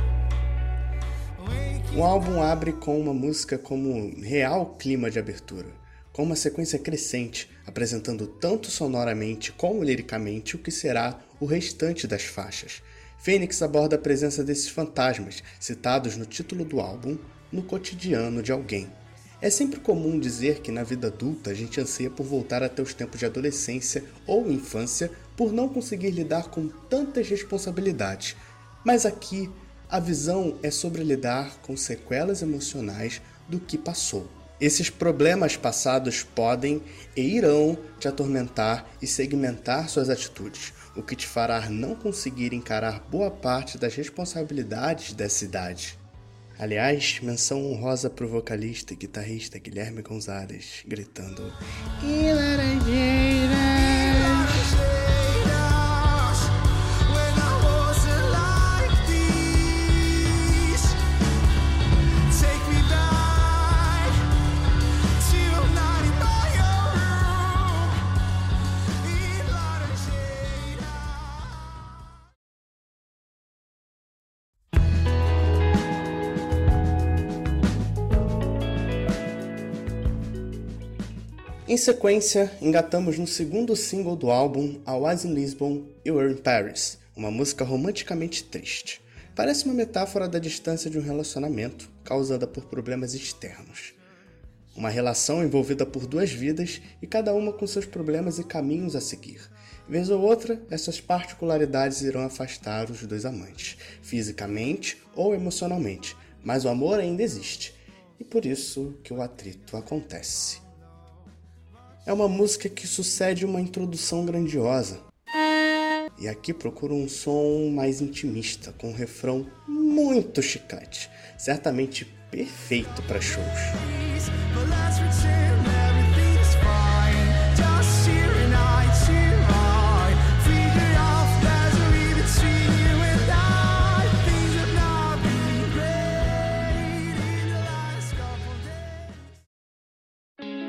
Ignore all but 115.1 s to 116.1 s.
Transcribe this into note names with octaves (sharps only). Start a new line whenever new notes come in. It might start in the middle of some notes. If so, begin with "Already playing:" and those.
D#4 A#5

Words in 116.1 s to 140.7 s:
e aqui procuro um som mais intimista, com um refrão muito chiclete, certamente perfeito para shows.